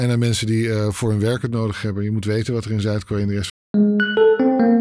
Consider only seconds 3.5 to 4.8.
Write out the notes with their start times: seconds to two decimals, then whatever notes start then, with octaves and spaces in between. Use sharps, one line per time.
3.74 G#3
4.00 F#6
4.17 A4
4.40 C4
4.60 A#3